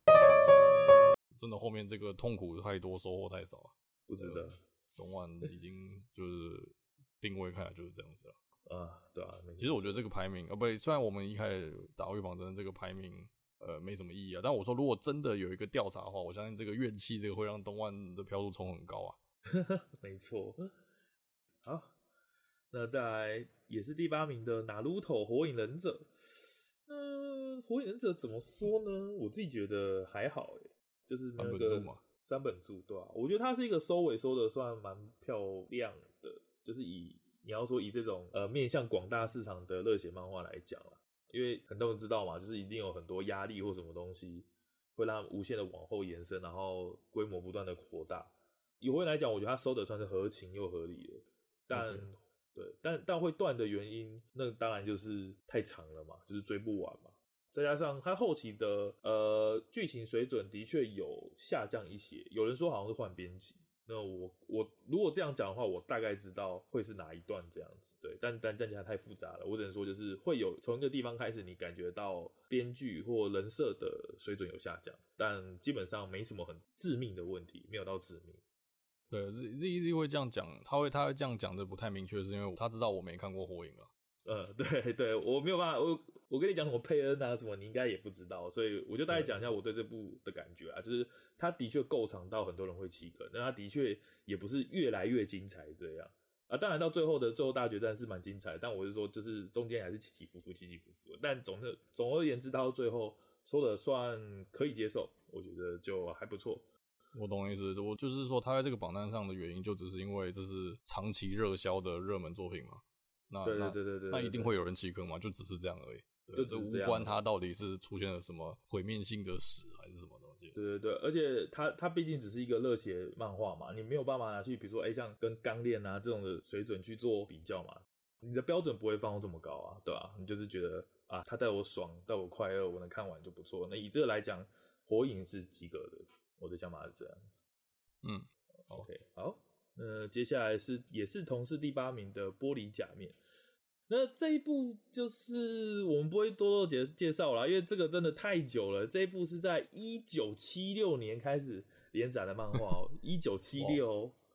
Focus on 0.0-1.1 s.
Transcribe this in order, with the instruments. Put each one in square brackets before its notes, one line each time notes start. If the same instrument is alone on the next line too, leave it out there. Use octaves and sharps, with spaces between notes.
[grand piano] D#5
D5
C#5
D5
C#5
C#5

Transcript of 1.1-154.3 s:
真的后面这个痛苦太多，收获太少，不值得。东万已经就是。定位看来就是这样子了。啊，对啊。其实我觉得这个排名，呃，不，虽然我们一开始打预防针这个排名，呃，没什么意义啊。但我说，如果真的有一个调查的话，我相信这个怨气，这个会让东万的票数冲很高啊。没错。好，那再来也是第八名的 Naruto 火影忍者。那火影忍者怎么说呢？我自己觉得还好，哎，就是那个三本柱嘛，三本柱对吧？我觉得它是一个收尾收的算蛮漂亮的，就是以你要说以这种呃面向广大市场的热血漫画来讲啦，因为很多人知道嘛，就是一定有很多压力或什么东西会让它无限的往后延伸，然后规模不断的扩大。以火影来讲，我觉得他收的算是合情又合理的，但。Okay. 对，但但会断的原因，那当然就是太长了嘛，就是追不完嘛。再加上它后期的呃剧情水准的确有下降一些，有人说好像是换编辑。那我我如果这样讲的话，我大概知道会是哪一段这样子。对，但但讲起来太复杂了，我只能说就是会有从一个地方开始，你感觉到编剧或人设的水准有下降，但基本上没什么很致命的问题，没有到致命。对，Z Z Z 会这样讲，他会他会这样讲的不太明确，是因为他知道我没看过火影了。呃，对对，我没有办法，我我跟你讲什么佩恩啊什么，你应该也不知道，所以我就大概讲一下我对这部的感觉啊，就是它的确够长到很多人会弃坑，但它的确也不是越来越精彩这样啊。当然到最后的最后大决战是蛮精彩，但我是说就是中间还是起起伏伏，起起伏伏。但总的总而言之，到最后说的算可以接受，我觉得就还不错。我懂意思，我就是说他在这个榜单上的原因，就只是因为这是长期热销的热门作品嘛。那对对对对对，那一定会有人弃坑嘛，就只是这样而已。对，这无关它到底是出现了什么毁灭性的死还是什么东西。对对对，而且它它毕竟只是一个热血漫画嘛，你没有办法拿去比如说哎、欸、像跟钢炼啊这种的水准去做比较嘛，你的标准不会放到这么高啊，对吧、啊？你就是觉得啊，他带我爽，带我快乐，我能看完就不错。那以这个来讲，火影是及格的。我的想法是这样，嗯，OK，好，那接下来是也是同是第八名的玻璃假面，那这一部就是我们不会多多介介绍了，因为这个真的太久了。这一部是在一九七六年开始连载的漫画哦， 一九七六，